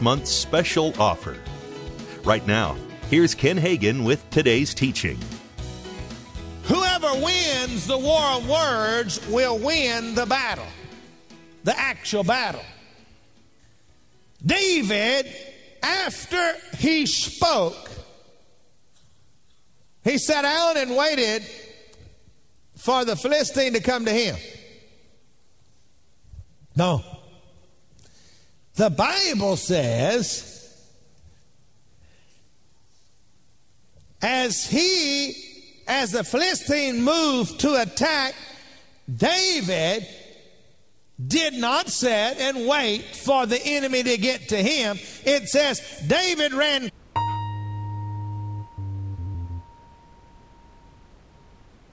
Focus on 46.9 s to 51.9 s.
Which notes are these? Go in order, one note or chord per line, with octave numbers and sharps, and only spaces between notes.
G#2 A#5
G2
F2
G2
F2
F2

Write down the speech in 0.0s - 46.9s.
month's special offer. Right now, here's Ken Hagin with today's teaching. Whoever wins the war of words will win the battle, the actual battle. David, after he spoke, he sat down and waited for the Philistine to come to him. No. The Bible says, as he, as the Philistine moved to attack, David did not sit and wait for the enemy to get to him. It says David ran